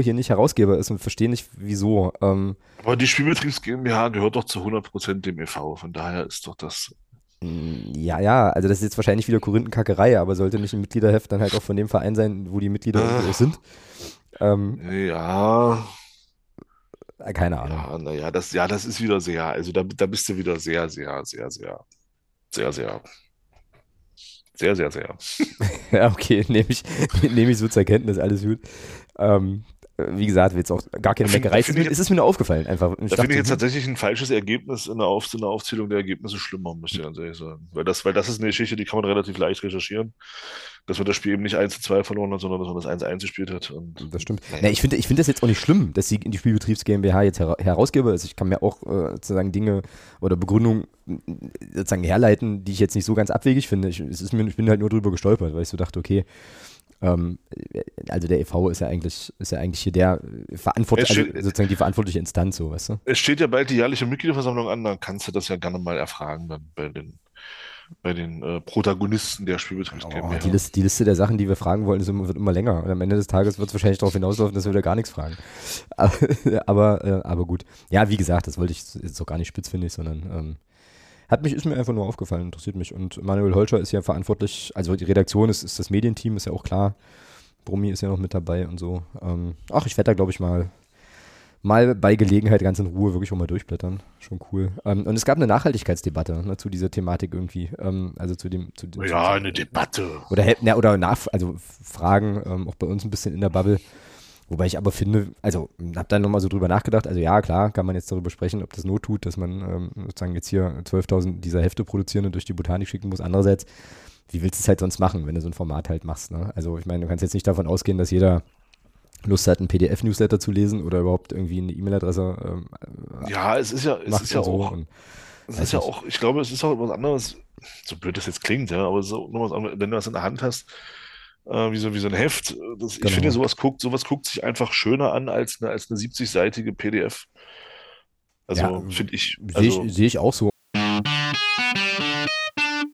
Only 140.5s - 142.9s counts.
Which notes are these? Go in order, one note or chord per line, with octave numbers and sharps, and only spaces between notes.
G#2
D3
G#4
B3
G3
D3
D#5
D4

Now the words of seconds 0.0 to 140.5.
hier nicht Herausgeber ist und verstehe nicht, wieso. Ähm, aber die Spielbetriebs GmbH gehört doch zu 100% dem e.V., von daher ist doch das mm, ja, ja, also das ist jetzt wahrscheinlich wieder Korinthenkackerei, aber sollte nicht ein Mitgliederheft dann halt auch von dem Verein sein, wo die Mitglieder äh, sind. Ähm, ja. Äh, keine Ahnung. Ja, naja, das, ja, das ist wieder sehr, also da, da bist du wieder sehr, sehr, sehr, sehr, sehr, sehr sehr, sehr, sehr. ja, okay, nehme ich, nehm ich so zur Kenntnis, alles gut. Ähm, wie gesagt, will jetzt auch gar keine Meckerei. Es ist, mir nur aufgefallen. Einfach. Ich da finde ich jetzt hm. tatsächlich ein falsches Ergebnis in der, Auf in der Aufzählung der Ergebnisse schlimmer, muss ich ganz ehrlich sagen. Weil das, weil das ist eine Geschichte, die kann man relativ leicht recherchieren. Dass man das Spiel eben nicht 1 zu 2 verloren hat, sondern dass man das 1 1 gespielt hat. Und, das stimmt. Naja. Na, ich finde ich find das jetzt auch nicht schlimm, dass sie in die Spielbetriebs GmbH jetzt her Herausgeber ist. Ich kann mir auch äh, sozusagen Dinge oder Begründungen sozusagen herleiten, die ich jetzt nicht so ganz abwegig finde. Ich, es ist mir, ich bin halt nur drüber gestolpert, weil ich so dachte, okay, ähm, also der EV ist ja eigentlich, ist ja eigentlich hier der verantwortliche, also sozusagen die verantwortliche Instanz, so, weißt du? Es steht ja bald die jährliche Mitgliederversammlung an, dann kannst du das ja gerne mal erfragen dann bei den bei den äh, Protagonisten der Spielbetriebs oh, die, Liste, die Liste der Sachen, die wir fragen wollen, ist immer, wird immer länger. Und am Ende des Tages wird es wahrscheinlich darauf hinauslaufen, dass wir wieder gar nichts fragen. Aber, aber, äh, aber, gut. Ja, wie gesagt, das wollte ich jetzt auch gar nicht spitzfindig, sondern ähm, hat mich, ist mir einfach nur aufgefallen, interessiert mich. Und Manuel Holscher ist ja verantwortlich, also die Redaktion ist, ist das Medienteam, ist ja auch klar. Brummi ist ja noch mit dabei und so. Ähm, ach, ich werde da, glaube ich, mal, mal bei Gelegenheit ganz in Ruhe wirklich auch mal durchblättern. Schon cool. Ähm, und es gab eine Nachhaltigkeitsdebatte ne, zu dieser Thematik irgendwie. Ähm, also zu dem. Zu, ja, zu, eine Debatte. Oder, na, oder nach, also Fragen, ähm, auch bei uns ein bisschen in der Bubble. Wobei ich aber finde, also habe dann nochmal so drüber nachgedacht, also ja, klar, kann man jetzt darüber sprechen, ob das Not tut, dass man ähm, sozusagen jetzt hier 12.000 dieser Hefte produzieren und durch die Botanik schicken muss. Andererseits, wie willst du es halt sonst machen, wenn du so ein Format halt machst? Ne? Also ich meine, du kannst jetzt nicht davon ausgehen, dass jeder Lust hat, einen PDF-Newsletter zu lesen oder überhaupt irgendwie eine E-Mail-Adresse. Ähm, ja, es ist ja, es ist ja so auch. es ist ja auch, ich glaube, es ist auch etwas anderes, so blöd das jetzt klingt, ja, aber so noch was anderes, wenn du das in der Hand hast, äh, wie, so, wie so ein Heft. Das, genau. Ich finde, sowas guckt, sowas guckt sich einfach schöner an als eine, als eine 70-seitige PDF. Also ja, finde ich. Also, Sehe ich, seh ich auch so.